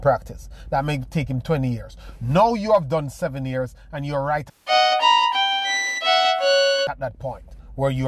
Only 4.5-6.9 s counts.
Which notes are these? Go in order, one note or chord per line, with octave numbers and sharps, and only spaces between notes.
D#5 F#5
A#5 B5
G5
B6
E5 F#5
C#5 F#6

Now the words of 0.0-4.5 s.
practice. That may take him 20 years. Now you have done seven years and you're right